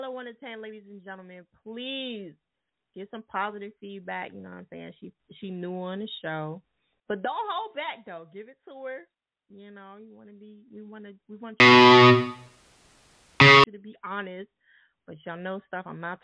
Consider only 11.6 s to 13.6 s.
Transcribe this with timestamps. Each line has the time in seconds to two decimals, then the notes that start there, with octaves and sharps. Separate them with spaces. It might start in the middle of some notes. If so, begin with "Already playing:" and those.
Already playing: B2
13.41 C#3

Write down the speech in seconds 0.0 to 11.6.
of one to ten, ladies and gentlemen. Please give some positive feedback. You know what I'm saying? She she new on the show, but don't hold back though. Give it to her. You know, you want to be. We want to. We want